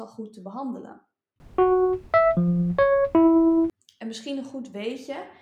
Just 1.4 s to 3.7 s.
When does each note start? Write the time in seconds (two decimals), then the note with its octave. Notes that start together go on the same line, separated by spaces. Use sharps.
1.58 F#4
2.14 E5
2.37 F3
2.79 C#5
3.15 E4